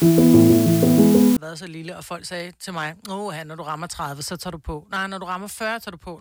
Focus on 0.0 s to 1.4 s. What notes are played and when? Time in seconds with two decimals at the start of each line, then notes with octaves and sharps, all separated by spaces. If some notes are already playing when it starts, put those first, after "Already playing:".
0.01 E3
0.18 B3
0.34 A2
0.50 A2
0.65 E3
0.83 B3
0.98 G#3
1.15 B3